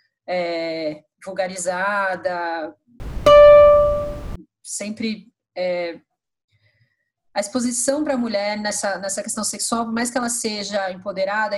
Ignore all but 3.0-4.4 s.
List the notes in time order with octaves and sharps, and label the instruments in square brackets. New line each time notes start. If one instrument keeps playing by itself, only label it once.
[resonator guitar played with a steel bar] D5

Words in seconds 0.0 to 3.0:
é, vulgarizada,